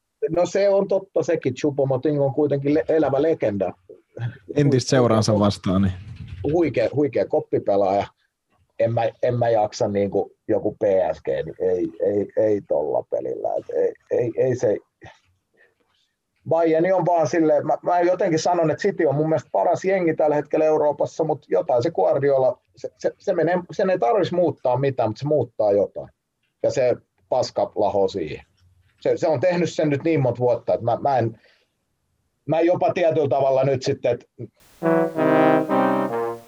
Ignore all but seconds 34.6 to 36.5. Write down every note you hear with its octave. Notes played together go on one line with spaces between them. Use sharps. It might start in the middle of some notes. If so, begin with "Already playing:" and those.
E3 F#3
C3 D#3 G3 C4 E4
C3 G3 C4 C#4 D#4
A#2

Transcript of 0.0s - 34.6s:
No se on totta sekin, Chupomoting on kuitenkin le- elävä legenda. Entistä seuraansa vastaan. Niin. huikea, huikea koppipelaaja. En mä, en mä jaksa niin kuin joku PSG, niin ei, ei, ei tolla pelillä. Et ei, ei, ei se... Bayern on vaan silleen, mä, mä jotenkin sanon, että City on mun mielestä paras jengi tällä hetkellä Euroopassa, mutta jotain se Guardiola, se, se, se menee, sen ei tarvitsisi muuttaa mitään, mutta se muuttaa jotain. Ja se paska laho siihen. Se, se on tehnyt sen nyt niin monta vuotta, että mä, mä en, mä jopa tietyllä tavalla nyt sitten, että